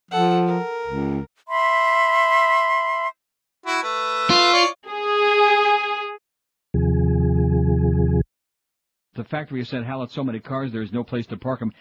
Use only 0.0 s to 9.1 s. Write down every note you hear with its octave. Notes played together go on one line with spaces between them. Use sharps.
F3 A4 F#5
A#4
C#2
E5 B5 C6
E4 F#4
A3 B4
F4
C#5 D5
G#4
D#2 C3 F3 G#4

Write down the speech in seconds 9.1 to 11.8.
The factory has sent Hallett so many cars, there is no place to park them.